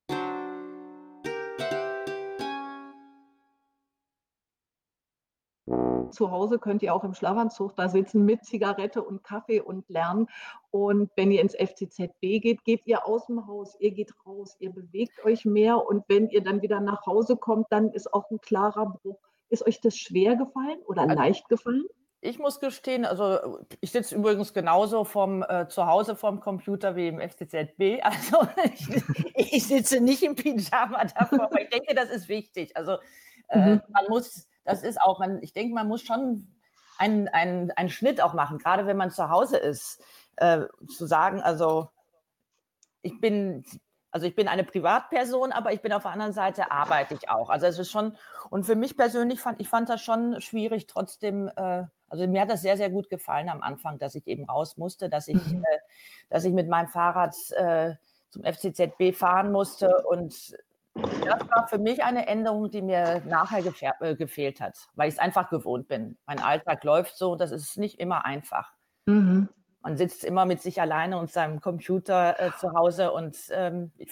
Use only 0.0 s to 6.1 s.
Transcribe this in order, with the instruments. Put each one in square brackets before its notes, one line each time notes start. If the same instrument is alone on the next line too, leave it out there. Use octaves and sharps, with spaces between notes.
[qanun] F#3 D4 C5
G4 A#4
B4 C5 E5 F#5
G4
G4
C#4 G#5
[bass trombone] B1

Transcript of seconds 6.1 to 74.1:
Zu Hause könnt ihr auch im Schlafanzug da sitzen mit Zigarette und Kaffee und lernen. Und wenn ihr ins FCZB geht, geht ihr aus dem Haus, ihr geht raus, ihr bewegt euch mehr. Und wenn ihr dann wieder nach Hause kommt, dann ist auch ein klarer Bruch. Ist euch das schwer gefallen oder also, leicht gefallen? Ich muss gestehen, also ich sitze übrigens genauso vom äh, zu Hause vorm Computer wie im FCZB. Also ich, ich sitze nicht im Pyjama davor, aber ich denke, das ist wichtig. Also äh, mhm. man muss, das ist auch, man, ich denke, man muss schon einen, einen, einen Schnitt auch machen, gerade wenn man zu Hause ist, äh, zu sagen, also ich bin also ich bin eine Privatperson, aber ich bin auf der anderen Seite arbeite ich auch. Also es ist schon, und für mich persönlich fand, ich fand das schon schwierig, trotzdem, äh, also mir hat das sehr, sehr gut gefallen am Anfang, dass ich eben raus musste, dass ich, mhm. äh, dass ich mit meinem Fahrrad äh, zum FCZB fahren musste und das war für mich eine Änderung, die mir nachher äh, gefehlt hat, weil ich es einfach gewohnt bin. Mein Alltag läuft so, das ist nicht immer einfach. Mhm man sitzt immer mit sich alleine und seinem Computer äh, zu Hause und ähm, ich